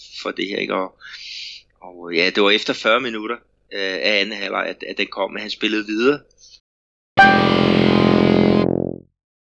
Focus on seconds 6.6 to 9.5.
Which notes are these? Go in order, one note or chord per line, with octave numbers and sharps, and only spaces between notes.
F1 G#3 D5 G5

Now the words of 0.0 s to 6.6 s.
for det her. Ikke? Og, og ja, det var efter 40 minutter øh, af anden halvleg, at, at den kom, men han spillede videre